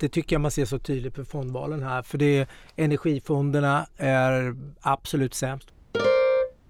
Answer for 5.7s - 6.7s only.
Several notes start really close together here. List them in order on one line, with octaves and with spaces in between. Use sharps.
A#4 D5 C5